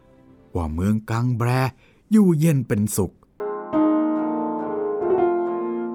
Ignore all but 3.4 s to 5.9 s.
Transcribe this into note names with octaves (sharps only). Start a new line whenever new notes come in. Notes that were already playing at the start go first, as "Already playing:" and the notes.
Already playing: G#2 F3 G#3 C4
A#2 F3 G#3 D#4
F#2 D3 F3 A#3
G#2 D#3 G#3 C4
A2 F3 A3 C4 F4
F#4
F4
A#2 F3 A#3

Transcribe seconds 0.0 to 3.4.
ว่าเมืองกังแบรอยู่เย็นเป็นสุข